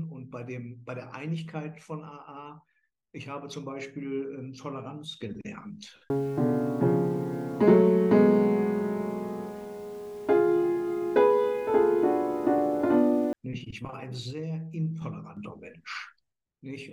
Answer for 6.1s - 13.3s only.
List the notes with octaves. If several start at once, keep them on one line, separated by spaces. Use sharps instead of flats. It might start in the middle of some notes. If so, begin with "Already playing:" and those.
Already playing: C#3
B2 D3
C#3 F3
G#3
F#3 A3
G#3 B3
F4 G#4
G#4 B4
A4
F4 G#4
D4 F#4
D4 F#4
F4
B3 D4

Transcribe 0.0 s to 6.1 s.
und bei, dem, bei der Einigkeit von AA. Ich habe zum Beispiel ähm, Toleranz gelernt.